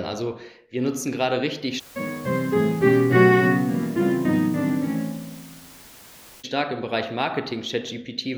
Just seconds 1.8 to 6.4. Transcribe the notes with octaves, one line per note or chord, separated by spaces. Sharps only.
D#3 G#3 B3 C#5
C3 E3 G3 C4 C5
A2 E3 A3 G#4
B2 G#3 C#4 G4
B2 F#3 A3 C#4 F#4
C#3 F#3 B3
E3 G3 A#3
C#3 E3 G3 C4 F4
A2 F#3 B3 D#4
D#3 G3 C4 D4
E3 A3 C4 C#4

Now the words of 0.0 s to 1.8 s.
Also wir nutzen gerade richtig